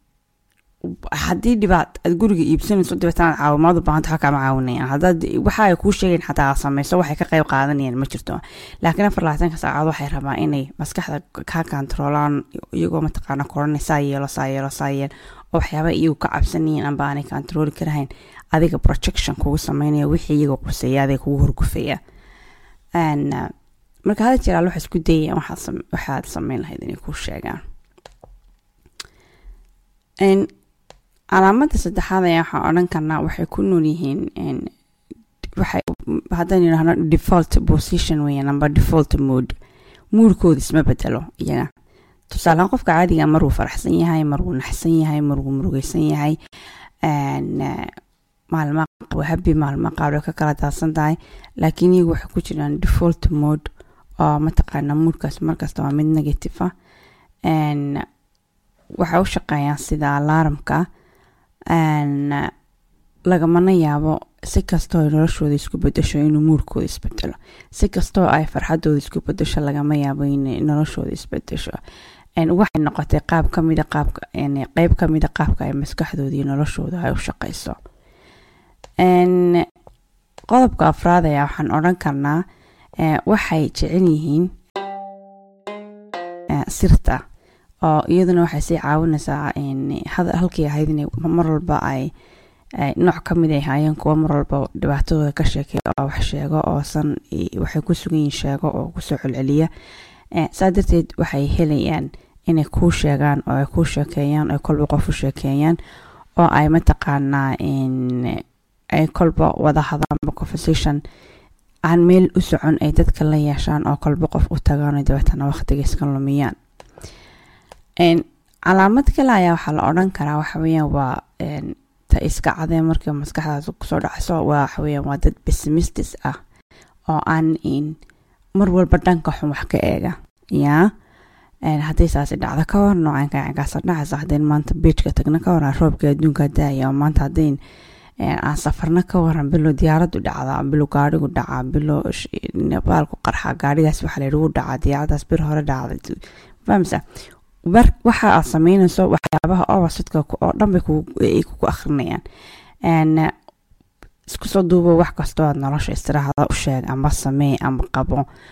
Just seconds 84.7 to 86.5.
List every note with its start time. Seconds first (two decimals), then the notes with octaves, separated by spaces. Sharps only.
84.76 G3
85.67 G#3
86.14 F3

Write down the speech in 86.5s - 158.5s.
sirta oo iyaduna waxay sii caawinaysaa halkii ahayd in mar walba ay nooc ka mid ay haayeen kuwa mar walba dhibaatadooda ka sheekeya oo wax sheego oosan waxay ku sugan yihiin sheego oo ku soo celceliya. Saa darteed waxay helayaan inay kuu sheegaan oo ay kuu sheekeeyaan ay kolba qof u sheekeeyaan oo ay mataqaanaa ay kolba wada hadaanba conversation aan meel u socon ay dadka la yeeshaan oo kolba qof u tagaan dabeetana waqtiga iska lumiyaan. Calaamad kale ayaa waxaa la odhan karaa waxa weeyaan waa ta iska cadee markii maskaxdaas ku soo dhacso waxa weeyaan waa dad pessimistis ah oo aan mar walba dhanka xun wax ka eega. Yaa hadday saasi dhacdo ka hor noocanka dhacaysa. Haddayn maanta beijka tagna ka waran roobka adduunka daaya oo maanta haddayn aan safarna ka waran bilo diyaaradu dhacda bilo gaarigu dhaca bilo baalku qarxa gaarigaas waxaa layidhi dhacaa diyaaradaas bir hore dhacda fahamsa waxa aad sameynayso waxyaabaha obasidka oo dhan bay kugu akrinayaan isku soo duubo wax kastoo aad nolosha istiraahada u sheeg amba samee amba qabo